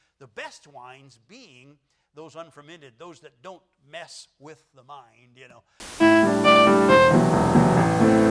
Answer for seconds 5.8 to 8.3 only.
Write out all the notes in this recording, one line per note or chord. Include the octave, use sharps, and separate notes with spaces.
A2 E4
G3 D4
A2 D5
G3 D4
E1 C5
E2 C3 F#3
E1
E2 C3 F#3
A1
A2 E3 A3 C4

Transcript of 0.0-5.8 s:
the best wines being those unfermented those that don't mess with the mind you know.